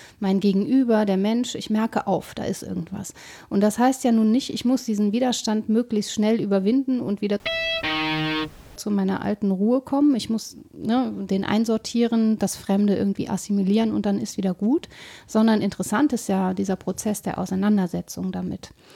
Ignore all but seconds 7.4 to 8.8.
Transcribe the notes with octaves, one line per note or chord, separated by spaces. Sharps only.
E5
D#3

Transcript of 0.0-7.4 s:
mein Gegenüber, der Mensch. Ich merke auf, da ist irgendwas. Und das heißt ja nun nicht, ich muss diesen Widerstand möglichst schnell überwinden und wieder